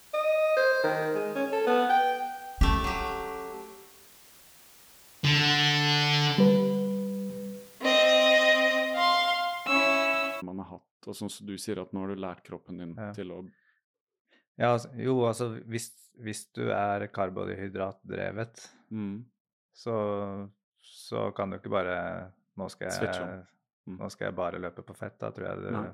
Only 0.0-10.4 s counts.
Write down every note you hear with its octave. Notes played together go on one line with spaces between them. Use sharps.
D#5
C5
D#3
G#3
C#4
A4
B3
G5
A3 C#4 G4
F#3 G4
D3
G3 B4
C4 D#5
F5 C6
C#4 E4 E6